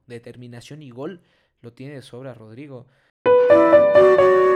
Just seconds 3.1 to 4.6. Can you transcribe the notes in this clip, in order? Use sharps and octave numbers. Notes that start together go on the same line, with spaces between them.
B4
E4 D5
D5
F#4 D5
F#4 C#5